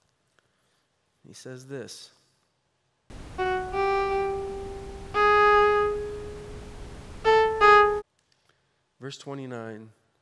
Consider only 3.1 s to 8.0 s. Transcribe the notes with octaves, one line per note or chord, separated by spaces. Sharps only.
F#4
G4
G#4
A4
G#4